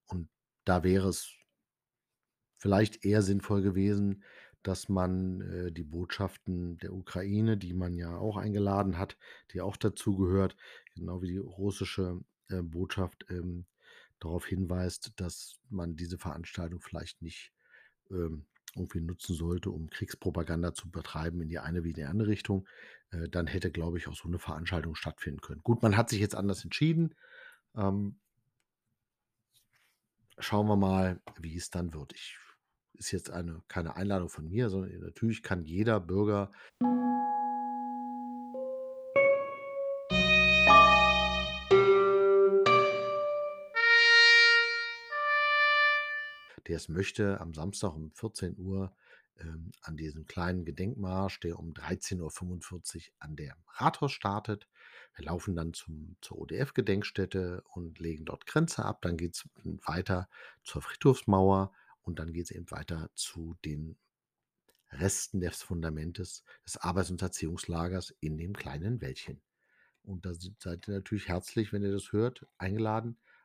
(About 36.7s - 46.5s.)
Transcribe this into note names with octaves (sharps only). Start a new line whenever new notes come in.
B3 G#5
C5
C#5
C2 F#3 D#5
E5 G#5 D6
G3
D5
A#4
D5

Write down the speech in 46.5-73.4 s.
der es möchte, am Samstag um 14 Uhr ähm, an diesem kleinen Gedenkmarsch, der um 13:45 Uhr an dem Rathaus startet. Wir laufen dann zum zur ODF-Gedenkstätte und legen dort Kränze ab. Dann geht's weiter zur Friedhofsmauer und dann geht's eben weiter zu den Resten des Fundamentes des Arbeits und Erziehungslagers in dem kleinen Wäldchen. Und da seid ihr natürlich herzlich, wenn ihr das hört, eingeladen,